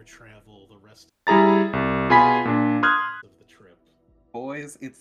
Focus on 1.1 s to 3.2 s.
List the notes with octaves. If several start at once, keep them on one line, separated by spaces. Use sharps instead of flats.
G3 E4 G#4 A#5 A6
C2
B2 F4 G#4 G#5 B5 B6
A#2 D4
C6 D#6 F6 F#6 G#6